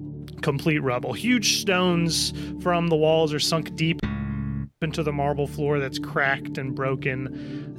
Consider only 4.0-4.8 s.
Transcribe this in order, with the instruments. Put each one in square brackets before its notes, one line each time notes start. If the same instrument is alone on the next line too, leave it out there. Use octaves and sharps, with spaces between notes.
[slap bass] C#2 A2 C#3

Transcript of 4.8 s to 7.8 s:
into the marble floor that's cracked and broken.